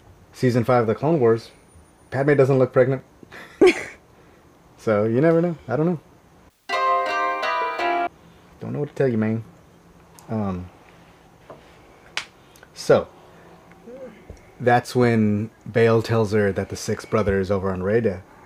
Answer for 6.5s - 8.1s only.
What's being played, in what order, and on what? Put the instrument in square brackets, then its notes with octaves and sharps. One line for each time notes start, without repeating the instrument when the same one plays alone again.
[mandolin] G4 [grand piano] F5
[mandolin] C5 D#5
[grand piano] F5
[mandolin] D#4 G4 C5 [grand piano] F5
[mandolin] E4 G4 B4 D#5 [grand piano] E5
[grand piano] A#4
[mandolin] C#4 E4 G4 A#4 [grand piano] F4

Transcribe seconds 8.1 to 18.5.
Don't know what to tell you, man. Um. So that's when Bail tells her that the six brothers over on Raada